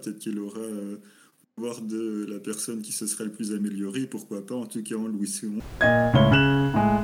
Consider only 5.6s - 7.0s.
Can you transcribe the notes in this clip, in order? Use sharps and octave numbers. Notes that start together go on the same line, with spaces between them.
A#2 D#5 G#6
C#2 A2 C#5 G7
C#3 F#6 E7 F#7
A2 G#3